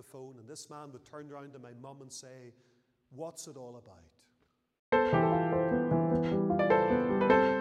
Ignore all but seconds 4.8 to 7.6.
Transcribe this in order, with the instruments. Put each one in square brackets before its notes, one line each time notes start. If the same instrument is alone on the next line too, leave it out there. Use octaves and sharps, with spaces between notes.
[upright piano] B3 [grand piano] A4 C5
[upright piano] E3 [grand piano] G4
[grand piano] A4
[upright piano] F4
[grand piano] A4 [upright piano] C5
[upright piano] B3
E3
B3
G3
F4
[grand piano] D5
[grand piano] A4 C5 [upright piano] B4
[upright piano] B3
G3
[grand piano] B4
[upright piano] C4 [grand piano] A4 C5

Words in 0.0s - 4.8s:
phone, and this man would turn around to my mum and say, What's it all about?